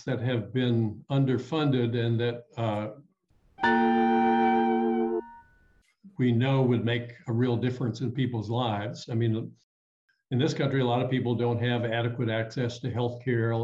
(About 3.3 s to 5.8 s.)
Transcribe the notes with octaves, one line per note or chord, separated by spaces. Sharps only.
A#3 F4 A4 G5 A#5 F#6 A6